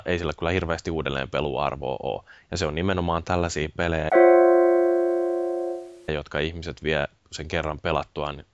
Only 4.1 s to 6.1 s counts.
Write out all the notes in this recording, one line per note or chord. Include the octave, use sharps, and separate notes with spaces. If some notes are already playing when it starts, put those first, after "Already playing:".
F4 C5 C#5 E5 F#5